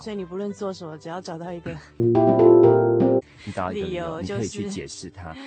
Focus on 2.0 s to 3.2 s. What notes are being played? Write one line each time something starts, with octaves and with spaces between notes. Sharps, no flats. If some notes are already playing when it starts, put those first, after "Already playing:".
Already playing: A#2
E4 G4
G3 C4
F4 A4
A#2 G4 A#4
G3 C4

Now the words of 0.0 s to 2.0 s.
所以你不论做什么，只要找到一个，